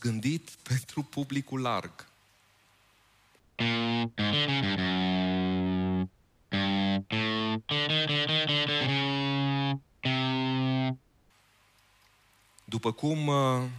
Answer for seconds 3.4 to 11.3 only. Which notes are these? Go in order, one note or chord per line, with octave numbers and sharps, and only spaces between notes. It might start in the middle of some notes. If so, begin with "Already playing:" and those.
A#2
G#2
D3
C#3
G2
F#2
G2
A2
D3
D#3
D3
D#3
D3
D3
C3
C#3
C3